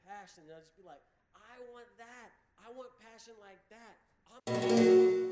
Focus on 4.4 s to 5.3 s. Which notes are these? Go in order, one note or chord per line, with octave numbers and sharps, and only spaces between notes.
B2
F#3
C3
A#3
F#3